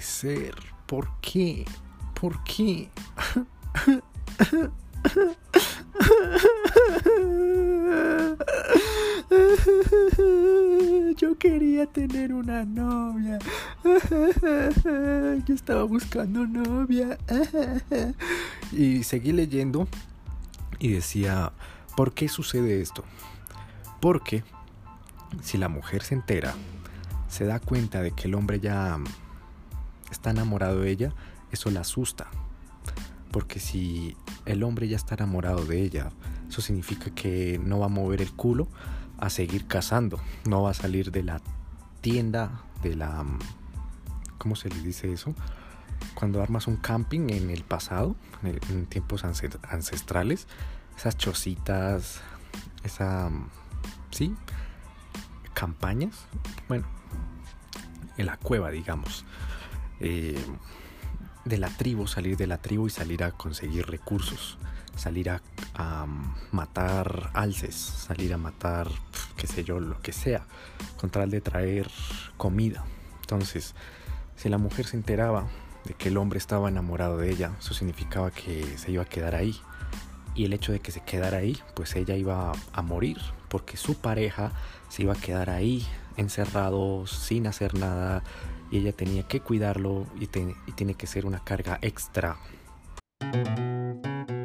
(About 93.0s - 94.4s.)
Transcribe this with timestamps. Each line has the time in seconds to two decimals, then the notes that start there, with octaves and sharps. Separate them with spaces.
93.21 C#3
93.33 B2
93.45 A2
93.56 B2
94.04 C#3
94.28 B2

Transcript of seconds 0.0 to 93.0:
ser. ¿Por qué? ¿Por qué? Yo quería tener una novia. Yo estaba buscando novia. Y seguí leyendo y decía, ¿por qué sucede esto? Porque si la mujer se entera, se da cuenta de que el hombre ya está enamorado de ella, eso la asusta. Porque si el hombre ya está enamorado de ella, eso significa que no va a mover el culo a seguir cazando, no va a salir de la tienda, de la... ¿Cómo se le dice eso? Cuando armas un camping en el pasado, en tiempos ancestrales, esas chocitas, esa... ¿Sí? Campañas, bueno, en la cueva, digamos. Eh, de la tribu, salir de la tribu y salir a conseguir recursos, salir a, matar alces, salir a matar, qué sé yo, lo que sea, con tal de traer comida. Entonces, si la mujer se enteraba de que el hombre estaba enamorado de ella, eso significaba que se iba a quedar ahí. Y el hecho de que se quedara ahí, pues ella iba a morir, porque su pareja se iba a quedar ahí, encerrado, sin hacer nada, y ella tenía que cuidarlo y, tiene que ser una carga extra.